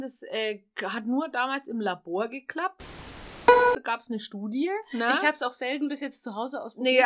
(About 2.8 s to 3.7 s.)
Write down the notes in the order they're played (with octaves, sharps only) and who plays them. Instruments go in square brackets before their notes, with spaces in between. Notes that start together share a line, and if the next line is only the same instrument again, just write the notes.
[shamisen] B4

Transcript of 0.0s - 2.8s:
Das äh, hat nur damals im Labor geklappt.